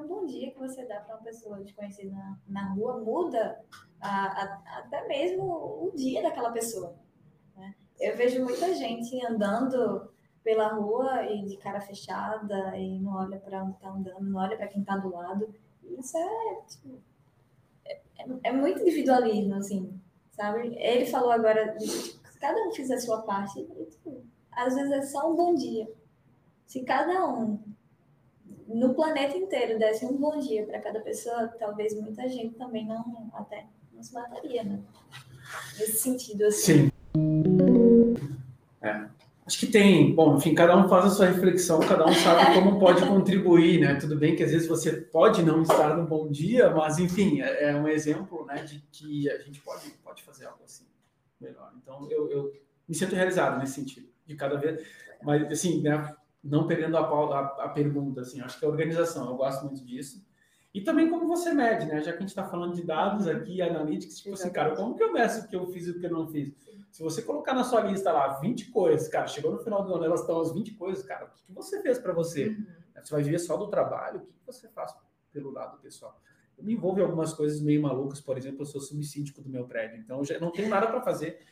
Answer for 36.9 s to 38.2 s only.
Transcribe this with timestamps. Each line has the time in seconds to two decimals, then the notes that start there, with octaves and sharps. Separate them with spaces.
37.15 D#3
37.45 F#3
37.59 C#4
37.68 B3
37.75 A#3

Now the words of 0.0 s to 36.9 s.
um bom dia que você dá para uma pessoa desconhecida na, na rua muda a, a, até mesmo o dia daquela pessoa. Né? Eu vejo muita gente andando pela rua e de cara fechada e não olha para onde está andando, não olha para quem está do lado. Isso é, tipo, é, é, muito individualismo, assim, sabe? Ele falou agora, se cada um fizer a sua parte, tipo, às vezes é só um bom dia. Se cada um no planeta inteiro desse um bom dia para cada pessoa, talvez muita gente também não até não se mataria, né? Nesse sentido assim.